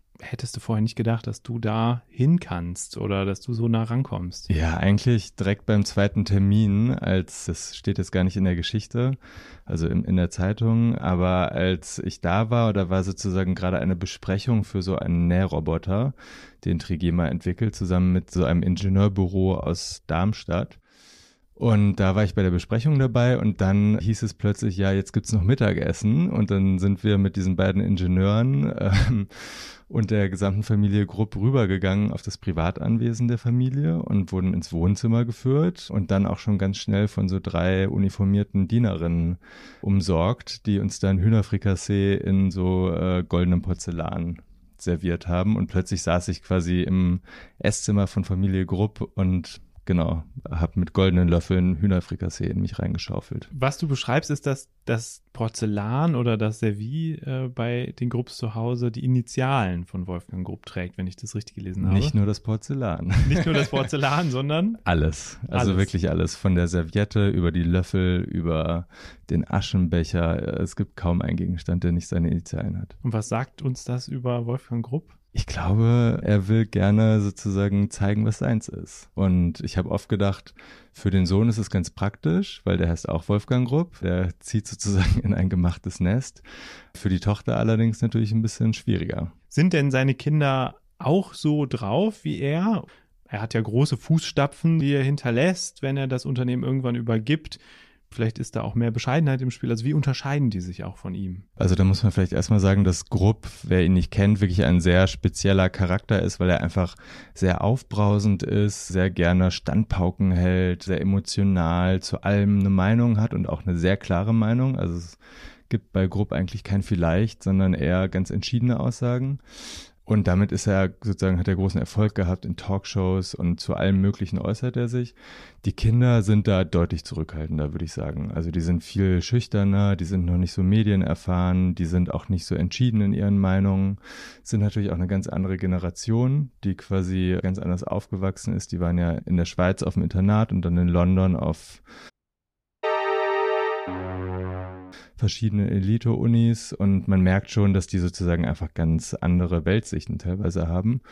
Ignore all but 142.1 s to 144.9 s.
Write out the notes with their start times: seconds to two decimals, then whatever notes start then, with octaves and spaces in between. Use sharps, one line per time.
142.83 G4 A4 D#5 A#5
143.87 F#2